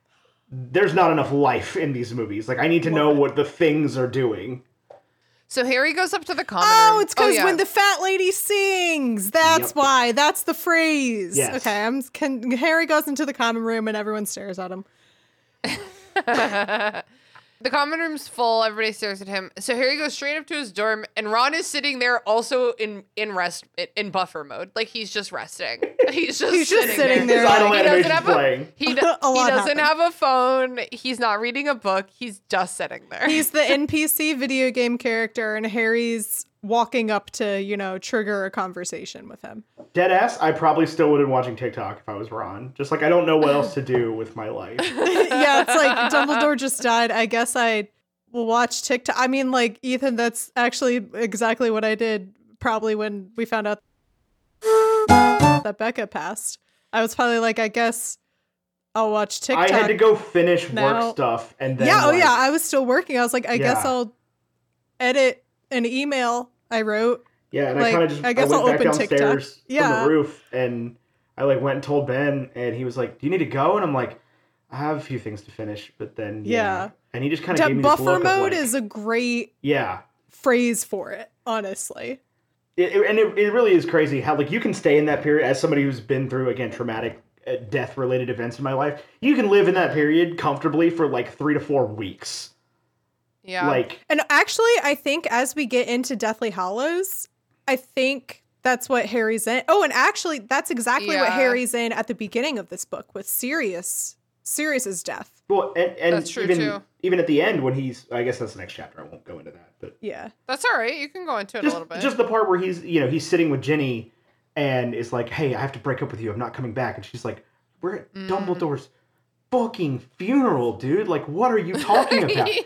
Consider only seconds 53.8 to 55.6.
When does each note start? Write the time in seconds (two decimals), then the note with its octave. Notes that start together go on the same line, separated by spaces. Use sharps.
54.63 A4
55.08 B3 G#4 F5 G#5
55.40 C#3 D4 A5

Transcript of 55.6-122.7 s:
that Becca passed. I was probably like, I guess I'll watch TikTok. I had to go finish now. work stuff and then oh, yeah, oh like, yeah, I was still working. I was like, I guess I'll edit an email I wrote. Yeah, and Like, I kind of just I I, guess went I'll back open TikTok. downstairs Yeah. from the roof and I like went and told Ben and he was like, "Do you need to go?" And I'm like, "I have a few things to finish." But then yeah, Yeah. and he just kind of gave me this buffer look mode of like, is a great yeah. phrase for it, honestly. It, it- and it, it really is crazy how like you can stay in that period as somebody who's been through again traumatic uh, death related events in my life. You can live in that period comfortably for like three to four weeks. yeah. Like And actually, I think as we get into Deathly Hallows, I think that's what Harry's in. Oh, and actually, that's exactly what Harry's in at the beginning of this book with Sirius. Sirius's death. well, and, and That's true, even too. even at the end when he's I guess that's the next chapter. I won't go into that, but Yeah. That's all right. You can go into it just a little bit. just the part where he's you know he's sitting with Ginny and is like, "Hey, I have to break up with you. I'm not coming back." And she's like, "We're at Mm. Dumbledore's fucking funeral, dude. Like, what are you talking about?